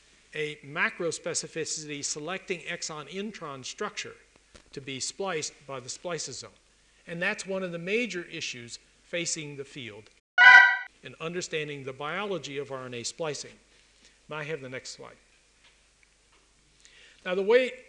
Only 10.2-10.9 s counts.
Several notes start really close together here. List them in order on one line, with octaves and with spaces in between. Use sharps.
F#5 B5 G5